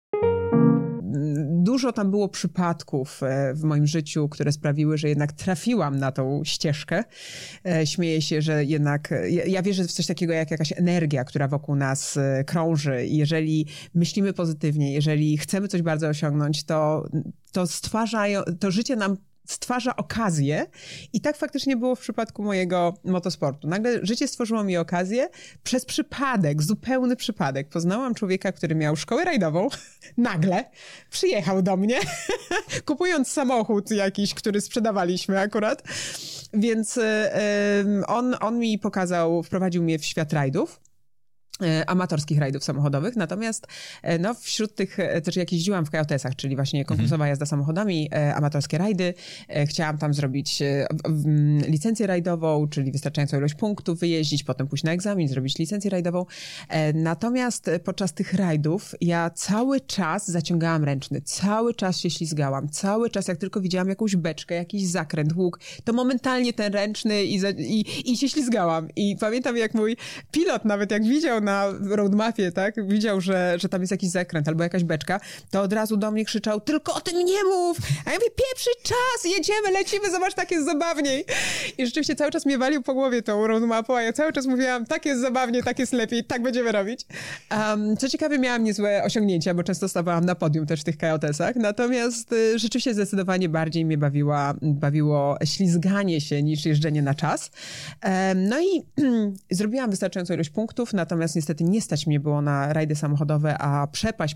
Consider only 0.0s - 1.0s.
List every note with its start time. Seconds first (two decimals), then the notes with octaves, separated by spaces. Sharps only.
0.13 G#4
0.22 F#2 A#4
0.52 C#3 E3 A#3 C#4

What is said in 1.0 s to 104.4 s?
dużo tam było przypadków e, w moim życiu, które sprawiły, że jednak trafiłam na tą ścieżkę. E, śmieję się, że jednak, ja, ja wierzę w coś takiego jak jakaś energia, która wokół nas e, krąży. Jeżeli myślimy pozytywnie, jeżeli chcemy coś bardzo osiągnąć, to, to stwarza, to życie nam stwarza okazję i tak faktycznie było w przypadku mojego motosportu. Nagle życie stworzyło mi okazję przez przypadek, zupełny przypadek. Poznałam człowieka, który miał szkołę rajdową, nagle przyjechał do mnie, kupując samochód jakiś, który sprzedawaliśmy akurat, więc on, on mi pokazał, wprowadził mnie w świat rajdów. E, amatorskich rajdów samochodowych, natomiast e, no, wśród tych, e, też jak jeździłam w KJS-ach, czyli właśnie konkursowa mhm. jazda samochodami, amatorskie rajdy, chciałam tam zrobić licencję rajdową, czyli wystarczającą ilość punktów wyjeździć, potem pójść na egzamin, zrobić licencję rajdową. Natomiast podczas tych rajdów ja cały czas zaciągałam ręczny, cały czas się ślizgałam, cały czas jak tylko widziałam jakąś beczkę, jakiś zakręt, łuk, to momentalnie ten ręczny i, i, i się ślizgałam. I pamiętam jak mój pilot nawet jak widział na roadmapie, tak, widział, że, że tam jest jakiś zakręt albo jakaś beczka, to od razu do mnie krzyczał, tylko o tym nie mów! A ja mówię, pieprzy czas, jedziemy, lecimy, zobacz, tak jest zabawniej. I rzeczywiście cały czas mnie walił po głowie tą roadmapą, a ja cały czas mówiłam, tak jest zabawnie, tak jest lepiej, tak będziemy robić. Um, co ciekawe, miałam niezłe osiągnięcia, bo często stawałam na podium też w tych KOTS-ach, natomiast y, rzeczywiście zdecydowanie bardziej mnie bawiła, bawiło ślizganie się niż jeżdżenie na czas. Um, no i zrobiłam wystarczającą ilość punktów, natomiast niestety nie stać mnie było na rajdy samochodowe, a przepaść